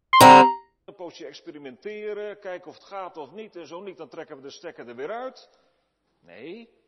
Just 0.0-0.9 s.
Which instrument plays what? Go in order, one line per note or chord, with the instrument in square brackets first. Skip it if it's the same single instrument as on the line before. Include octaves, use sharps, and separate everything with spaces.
[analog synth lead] C6
[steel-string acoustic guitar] D3 G3 C4 [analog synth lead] A#5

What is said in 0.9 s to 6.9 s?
een pootje experimenteren, kijken of het gaat of niet en zo niet, dan trekken we de stekker er weer uit. Nee,